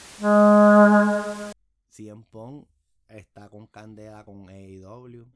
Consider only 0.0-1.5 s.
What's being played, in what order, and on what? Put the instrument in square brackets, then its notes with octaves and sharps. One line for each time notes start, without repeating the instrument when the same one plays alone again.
[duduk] G#3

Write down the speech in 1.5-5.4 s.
CM Punk, está con candela con AEW.